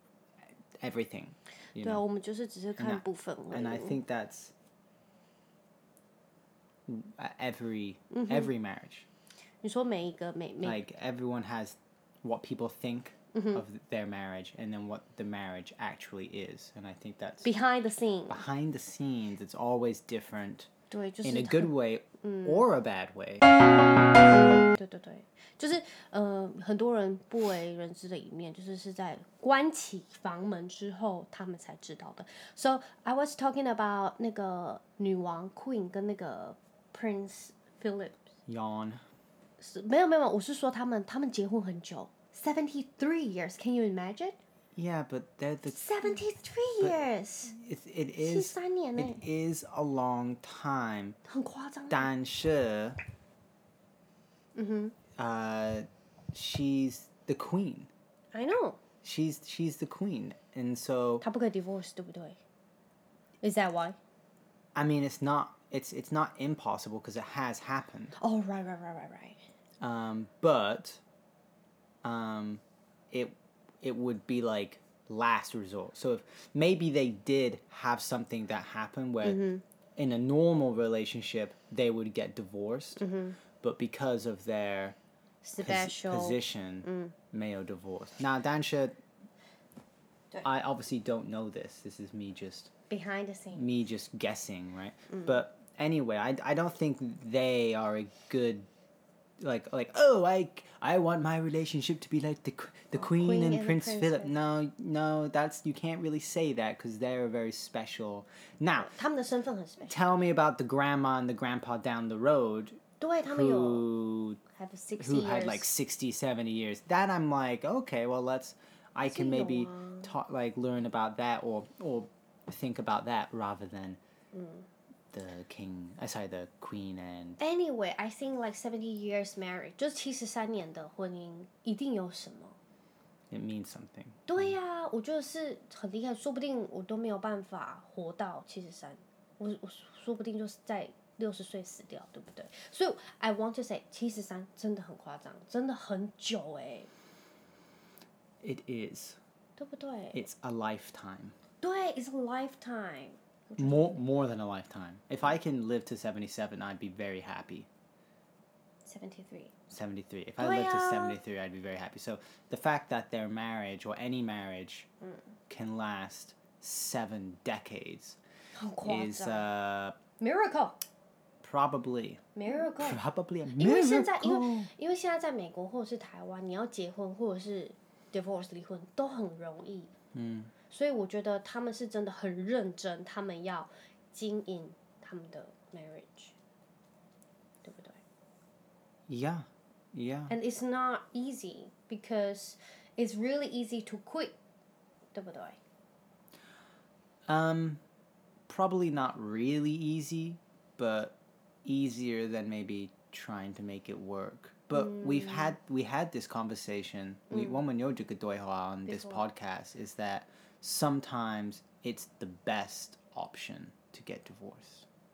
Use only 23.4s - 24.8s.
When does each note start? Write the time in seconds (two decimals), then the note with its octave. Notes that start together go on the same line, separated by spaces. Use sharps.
23.42 C#4 F5
23.60 B2
23.78 C#4
23.96 B2
24.15 B3 F5
24.32 G#3
24.50 G#3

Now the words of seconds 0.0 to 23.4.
everything. You 对啊， know? 我们就是只是看部分而已。And I think that's uh, every Mm-hmm. every marriage. 你说每一个每每 Like everyone has what people think Mm-hmm. of their marriage, and then what the marriage actually is. And I think that's behind the scene， behind the scenes. It's always different 对，就是 in a good way or a bad way.